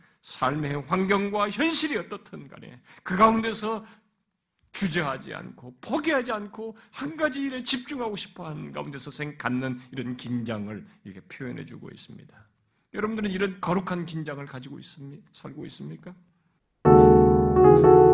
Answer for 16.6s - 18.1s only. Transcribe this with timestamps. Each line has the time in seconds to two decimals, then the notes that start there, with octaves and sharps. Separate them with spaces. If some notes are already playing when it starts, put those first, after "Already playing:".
16.85 D#2 C#3 G#3 F#4 A4
17.56 F#4
17.63 D#2 C#3 E3 G#4
17.77 G#4
17.84 F#4 A4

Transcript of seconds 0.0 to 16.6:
삶의 환경과 현실이 어떻든 간에 그 가운데서 주저하지 않고 포기하지 않고 한 가지 일에 집중하고 싶어 하는 가운데서 갖는 이런 긴장을 이렇게 표현해 주고 있습니다. 여러분들은 이런 거룩한 긴장을 가지고 있습니까? 살고 있습니까?